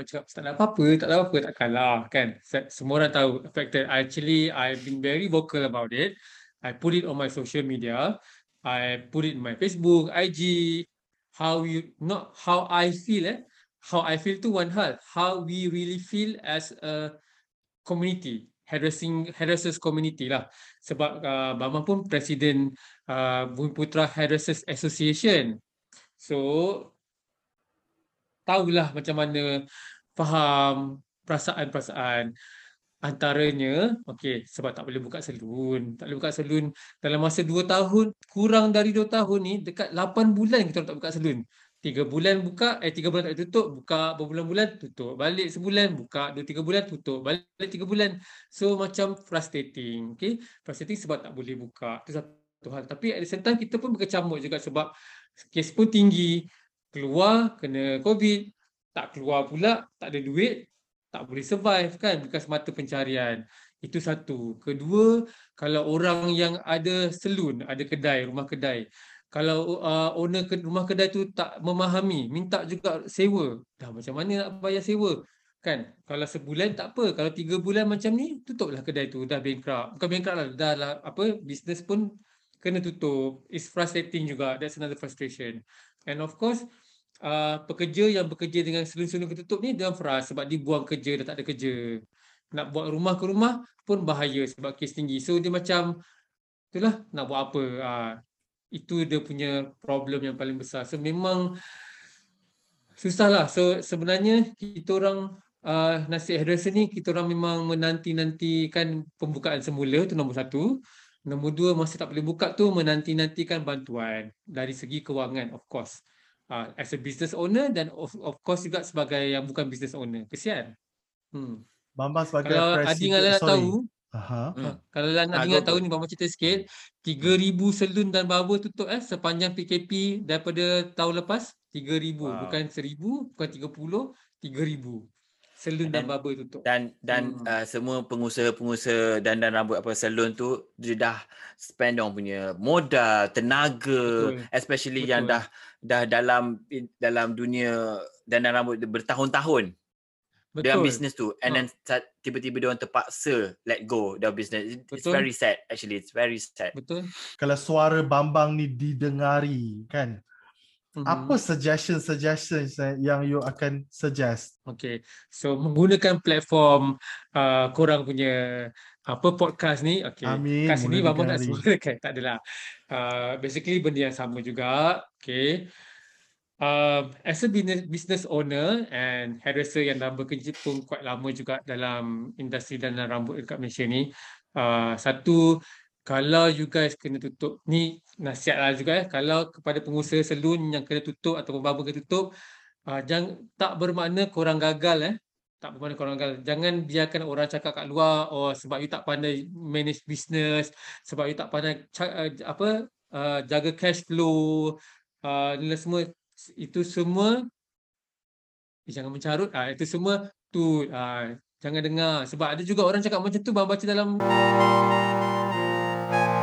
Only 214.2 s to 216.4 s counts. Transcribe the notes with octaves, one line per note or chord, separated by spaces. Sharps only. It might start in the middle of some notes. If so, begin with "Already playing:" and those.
Already playing: A#2 G3
A#5
C6
A#5
C6
A#2 F3 A#5
G#5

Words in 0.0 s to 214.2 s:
cakap tak ada apa-apa, tak ada apa-apa, tak kalah kan. Semua orang tahu affected. Actually, I've been very vocal about it. I put it on my social media. I put it in my Facebook, IG, how you, not how I feel eh. How I feel tu one hal. How we really feel as a community. Harassing, harassers community lah. Sebab uh, Bama pun presiden uh, Bumi Putra Harassers Association. So, tahulah macam mana faham perasaan-perasaan antaranya okey sebab tak boleh buka salon tak boleh buka salon dalam masa 2 tahun kurang dari 2 tahun ni dekat 8 bulan kita tak buka salon 3 bulan buka eh 3 bulan tak tutup buka berbulan-bulan tutup. Balik sebulan buka. 2 3 bulan tutup. Balik 3 bulan. So macam frustrating okey? Frustrating sebab tak boleh buka. Itu satu hal. Tapi at the same time kita pun berkecamuk juga sebab kes pun tinggi. Keluar kena covid. Tak keluar pula tak ada duit tak boleh survive kan bukan semata pencarian. Itu satu. Kedua kalau orang yang ada selun ada kedai rumah kedai kalau uh, owner ke, rumah kedai tu tak memahami minta juga sewa. Dah macam mana nak bayar sewa? Kan? Kalau sebulan tak apa. Kalau tiga bulan macam ni tutuplah kedai tu. Dah bankrupt. Bukan bankrupt lah. Dah lah apa bisnes pun kena tutup. It's frustrating juga. That's another frustration. And of course uh, pekerja yang bekerja dengan selun-selun ketutup ni dia frust sebab dia buang kerja dah tak ada kerja. Nak buat rumah ke rumah pun bahaya sebab kes tinggi. So dia macam itulah nak buat apa. Uh, itu dia punya problem yang paling besar. So memang susahlah. So sebenarnya kita orang uh, nasi hairdresser ni kita orang memang menanti-nantikan pembukaan semula tu nombor satu. Nombor dua masa tak boleh buka tu menanti-nantikan bantuan dari segi kewangan of course uh, as a business owner dan of, of course juga sebagai yang bukan business owner. Kesian. Hmm. Bambang sebagai kalau Adi dengan nak tahu, Aha. Hmm. Kalau Lan Adi nak tahu ni Bambang cerita sikit, 3000 salon dan barber tutup eh sepanjang PKP daripada tahun lepas 3000 wow. bukan 1000 bukan 30 3000 salon dan, dan barber tutup. Dan dan hmm. uh, semua pengusaha-pengusaha dan dan rambut apa salon tu dia dah spend orang punya modal, tenaga, Betul. especially Betul. yang dah dah dalam dalam dunia dan dan rambut bertahun-tahun. Betul. Dengan bisnes tu and ha. then tiba-tiba dia orang terpaksa let go their business. It's Betul. very sad actually. It's very sad. Betul. Kalau suara Bambang ni didengari kan Mm-hmm. Apa suggestion-suggestions yang you akan suggest? Okay, so menggunakan platform uh, korang punya apa podcast ni, okay. Amin. Kat sini Bapa nak semua kan? Tak adalah. Uh, basically benda yang sama juga. Okay. Uh, as a business, business owner and hairdresser yang dah bekerja pun quite lama juga dalam industri dan rambut dekat Malaysia ni. Uh, satu, kalau you guys kena tutup ni nasihat lah juga eh. Kalau kepada pengusaha salon yang kena tutup atau barber kena tutup uh, jangan tak bermakna korang gagal eh. Tak bermakna korang gagal. Jangan biarkan orang cakap kat luar oh sebab you tak pandai manage business sebab you tak pandai uh, apa uh, jaga cash flow uh, semua. Itu semua eh, jangan mencarut. Ah uh, itu semua tu uh, Jangan dengar. Sebab ada juga orang cakap macam tu, baca dalam